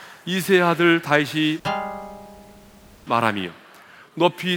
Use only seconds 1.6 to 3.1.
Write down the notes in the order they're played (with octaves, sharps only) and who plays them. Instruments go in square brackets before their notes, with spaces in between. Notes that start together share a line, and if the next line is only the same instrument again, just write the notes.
[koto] G3 G#3 F5